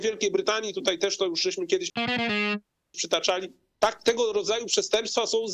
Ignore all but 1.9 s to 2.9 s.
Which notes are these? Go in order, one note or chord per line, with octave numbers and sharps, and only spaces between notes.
A#3
B3
A#3
G#3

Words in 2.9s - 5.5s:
przytaczali, tak, tego rodzaju przestępstwa są,